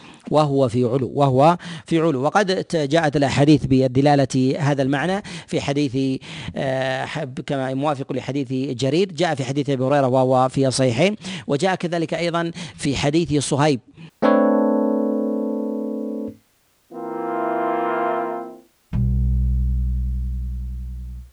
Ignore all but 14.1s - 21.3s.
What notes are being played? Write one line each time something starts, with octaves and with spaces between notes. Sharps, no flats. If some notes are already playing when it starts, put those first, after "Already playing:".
A3 C4 D4 A4 B4 C#5
E3 A#3 C4 E4 F4
B1 G3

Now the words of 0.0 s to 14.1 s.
وهو في علو وهو في علو. وقد جاءت الأحاديث بالدلاله هذا المعنى في حديث آه، كما موافق لحديث جرير جاء في حديث أبي هريرة وهو في الصحيحين وجاء كذلك أيضا في حديث صهيب